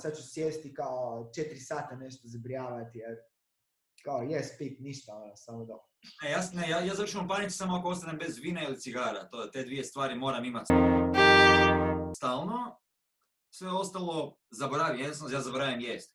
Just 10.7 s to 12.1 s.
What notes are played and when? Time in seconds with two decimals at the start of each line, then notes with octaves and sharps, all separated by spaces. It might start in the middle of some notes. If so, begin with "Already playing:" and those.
Already playing: F2 C3 D#3
11.15 F2 D#3 G4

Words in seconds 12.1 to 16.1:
stalno. Sve ostalo zaboravim, jednostavno ja zaboravim jest.